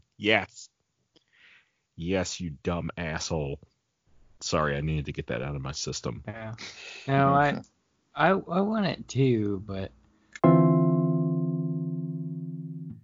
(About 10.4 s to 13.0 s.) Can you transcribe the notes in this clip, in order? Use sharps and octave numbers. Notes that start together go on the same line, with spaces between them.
D3 E3 C4 F4 E5 C6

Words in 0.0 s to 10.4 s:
Yes, yes, you dumb asshole. Sorry, I needed to get that out of my system. Yeah. No, I, I, I want it too, but